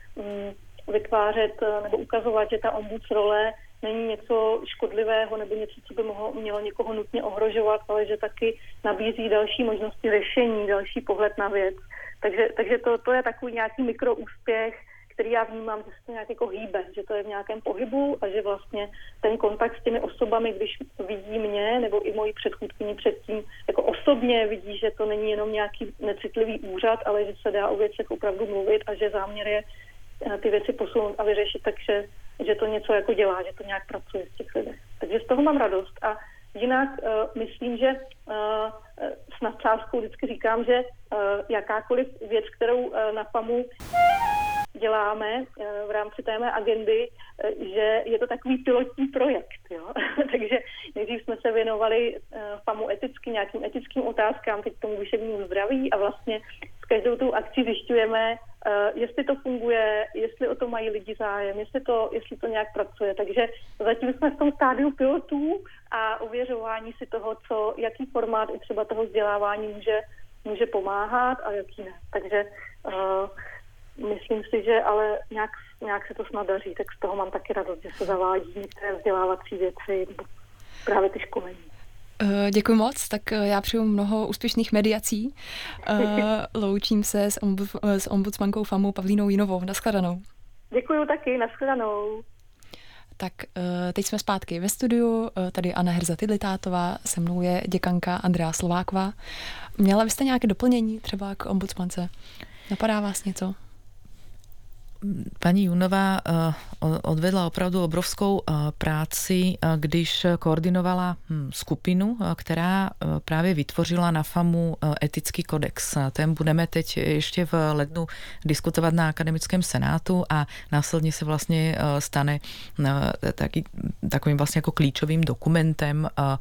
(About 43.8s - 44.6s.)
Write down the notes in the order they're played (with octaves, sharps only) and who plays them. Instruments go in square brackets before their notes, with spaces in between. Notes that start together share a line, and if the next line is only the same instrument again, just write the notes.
[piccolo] F5
G5
A#5
G#5